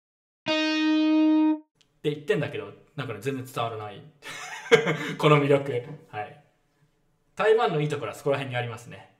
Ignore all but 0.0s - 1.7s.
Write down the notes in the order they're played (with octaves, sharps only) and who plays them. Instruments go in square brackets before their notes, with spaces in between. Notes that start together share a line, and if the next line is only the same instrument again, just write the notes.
[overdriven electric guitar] D#4